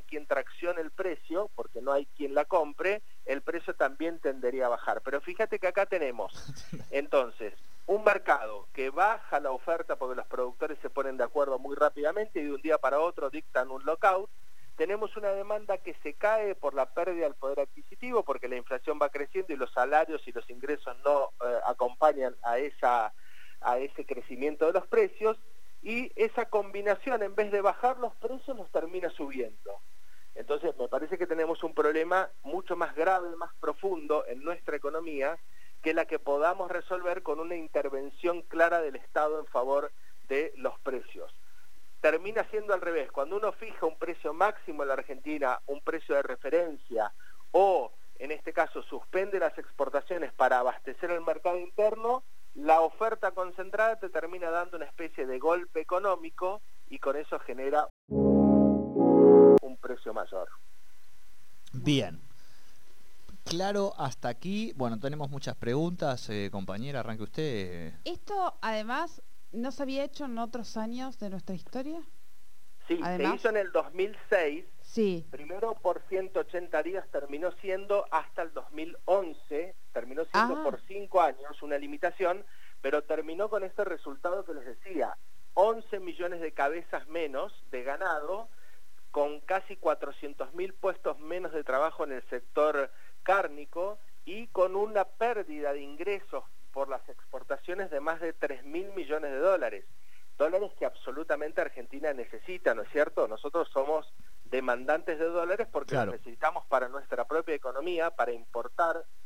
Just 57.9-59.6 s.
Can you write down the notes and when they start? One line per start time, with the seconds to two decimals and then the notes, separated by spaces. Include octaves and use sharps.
58.11 D#2 C#3 G#3
58.97 B2 F#3 C#4 E4 G#4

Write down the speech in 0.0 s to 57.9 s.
quien traccione el precio, porque no hay quien la compre, el precio también tendería a bajar. Pero fíjate que acá tenemos, entonces, un mercado que baja la oferta porque los productores se ponen de acuerdo muy rápidamente y de un día para otro dictan un lockout. Tenemos una demanda que se cae por la pérdida del poder adquisitivo, porque la inflación va creciendo y los salarios y los ingresos no eh, acompañan a esa a ese crecimiento de los precios y esa combinación en vez de bajar los precios los termina subiendo. Entonces me parece que tenemos un problema mucho más grave, más profundo en nuestra economía que la que podamos resolver con una intervención clara del Estado en favor de los precios. Termina siendo al revés, cuando uno fija un precio máximo en la Argentina, un precio de referencia o en este caso suspende las exportaciones para abastecer el mercado interno, la oferta concentrada te termina dando una especie de golpe económico y con eso genera